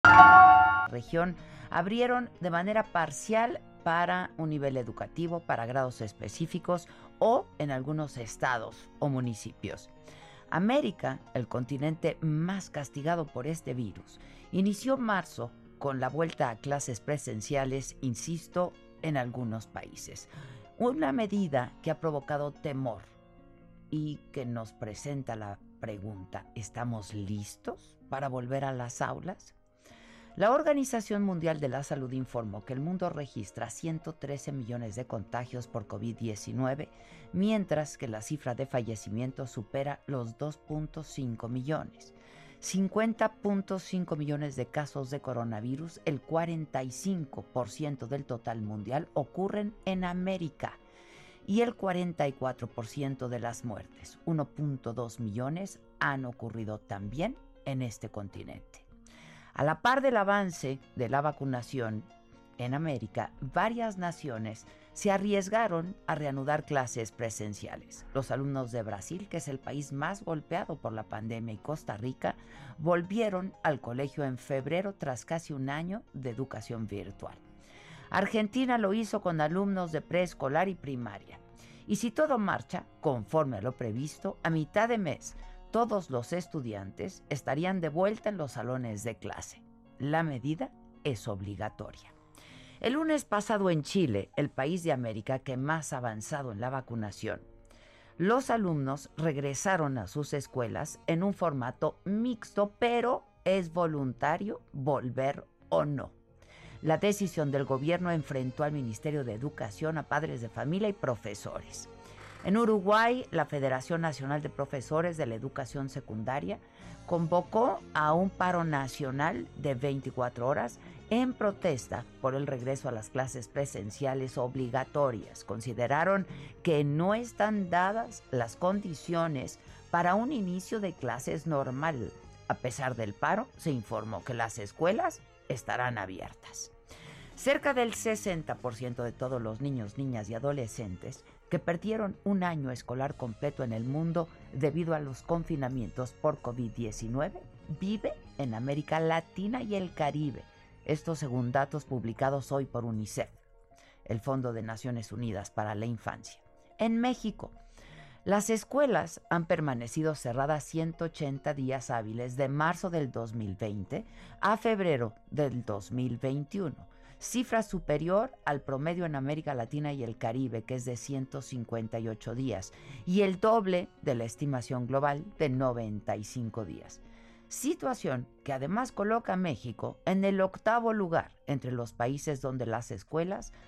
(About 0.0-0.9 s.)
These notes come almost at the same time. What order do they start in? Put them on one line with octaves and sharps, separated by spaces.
F6 A5 C#6 F#5